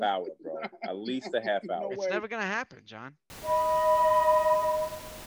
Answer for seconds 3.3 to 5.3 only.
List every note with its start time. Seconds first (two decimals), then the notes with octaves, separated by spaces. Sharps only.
3.43 D#5 B5